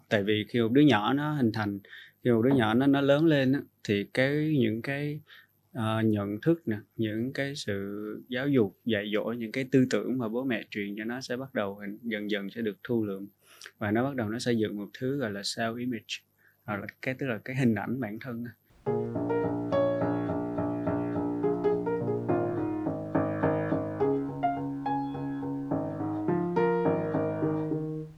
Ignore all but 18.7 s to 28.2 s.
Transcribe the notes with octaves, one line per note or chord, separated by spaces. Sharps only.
A#2 G#4
A#1
A#4
A#1
A#1 C#5
A#1
A#1
A#1
A#1
A#1
F3 G#4
G#4
A#1
A#4
A#2
G#4
G#1 F4
G#2
G#1
G#1
G#1
G#1
C#2 G#4
C#2
F5
C#2
C#2 G#5
C#2
C#2
G#1
G#2
F3
F3 A#4
G#1
G#1
D#3
D#3